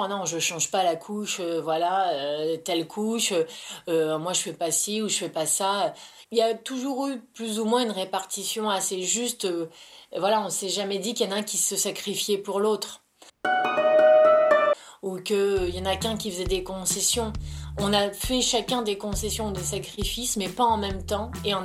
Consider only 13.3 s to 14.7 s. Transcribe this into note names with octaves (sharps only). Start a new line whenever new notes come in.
F#5
D#6
D#5
F#5
E5
D5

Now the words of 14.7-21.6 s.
ou qu'il y en a qu'un qui faisait des concessions. On a fait chacun des concessions, des sacrifices, mais pas en même temps et en